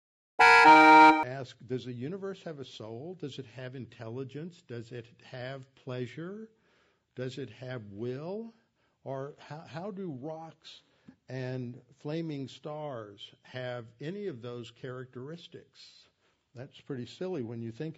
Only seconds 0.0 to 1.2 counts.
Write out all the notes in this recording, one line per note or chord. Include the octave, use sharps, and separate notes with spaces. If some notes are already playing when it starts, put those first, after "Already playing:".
A#4 F#5 G#5 A5 B5
D#4 A#4 G5